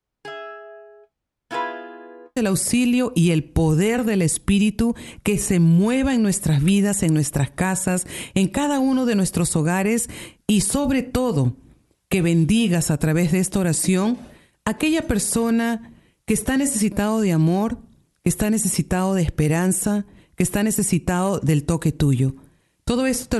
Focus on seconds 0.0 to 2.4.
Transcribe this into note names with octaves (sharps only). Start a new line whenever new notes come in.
G#4 E5
B3 E4 F4 G#4 B4